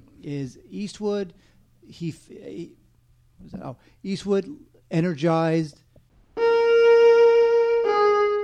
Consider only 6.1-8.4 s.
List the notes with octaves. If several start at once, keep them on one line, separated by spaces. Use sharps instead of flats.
A#4
G#4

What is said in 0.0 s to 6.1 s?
is Eastwood. He, he what is that? Oh, Eastwood energized.